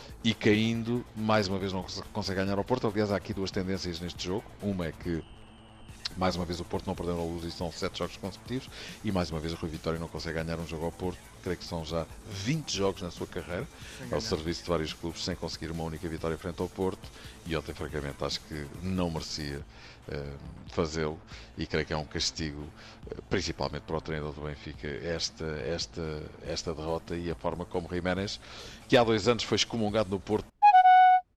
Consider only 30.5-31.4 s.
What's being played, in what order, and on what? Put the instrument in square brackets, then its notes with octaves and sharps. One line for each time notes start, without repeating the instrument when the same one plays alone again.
[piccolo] G#5
F#5
F#5